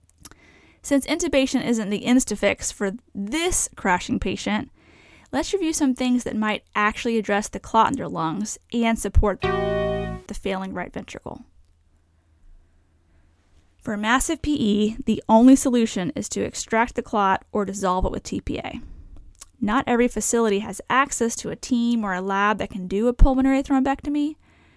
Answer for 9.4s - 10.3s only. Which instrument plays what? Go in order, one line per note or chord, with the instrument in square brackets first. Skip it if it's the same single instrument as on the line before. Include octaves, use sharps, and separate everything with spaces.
[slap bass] A1 [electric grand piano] F#4 [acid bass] G4 [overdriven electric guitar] D#5